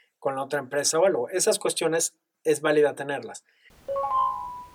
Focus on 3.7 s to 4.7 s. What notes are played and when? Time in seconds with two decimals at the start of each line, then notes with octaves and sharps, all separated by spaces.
3.88 C#5
3.96 C#6
4.03 G#5
4.11 C6
4.18 B5